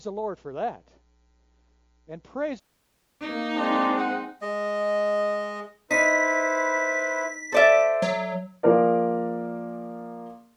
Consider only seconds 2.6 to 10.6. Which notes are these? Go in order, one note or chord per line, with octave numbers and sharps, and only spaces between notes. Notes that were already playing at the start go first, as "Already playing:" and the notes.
A#3 D#4
G#3 C4 D4
D#4 F#5
G#3 D#5
D#4 E4 B4 C5 B6
A4 C5 D5 E5
F#3
F3 A#3 G#4 A#4 D5